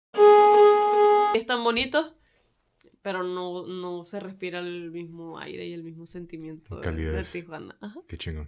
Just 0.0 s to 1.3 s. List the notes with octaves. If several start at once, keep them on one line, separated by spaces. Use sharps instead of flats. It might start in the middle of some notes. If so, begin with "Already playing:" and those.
G#4
G#4
G#4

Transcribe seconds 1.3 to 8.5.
están bonitos, pero no, no se respira el mismo aire y el mismo sentimiento de. Tijuana. Ajá, Qué chingón,